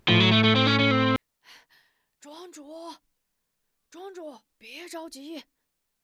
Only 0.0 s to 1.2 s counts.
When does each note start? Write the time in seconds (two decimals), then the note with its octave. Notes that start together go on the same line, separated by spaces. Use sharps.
0.08 A2 F3
0.20 F#3
0.31 A3
0.44 A3
0.56 C4
0.67 C#4
0.79 C#4
0.91 C4